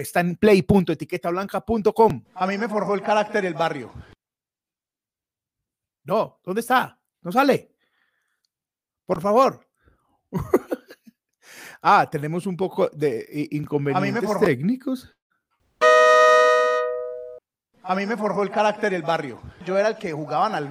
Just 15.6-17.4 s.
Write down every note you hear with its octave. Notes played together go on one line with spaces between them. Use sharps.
B4 D#5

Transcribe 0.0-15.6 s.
está en play.etiquetablanca.com. A mí me forjó el carácter el barrio. No, ¿dónde está? No sale. Por favor. ah, tenemos un poco de inconvenientes técnicos.